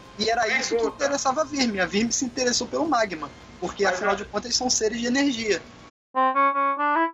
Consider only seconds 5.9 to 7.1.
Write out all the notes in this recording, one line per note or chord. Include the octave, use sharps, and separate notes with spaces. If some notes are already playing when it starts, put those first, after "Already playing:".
C4
C#4
C#4
D4
E4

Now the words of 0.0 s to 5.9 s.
E era isso que interessava a Virme. A Virme se interessou pelo magma. Porque, Mas afinal a- de contas, são seres de energia.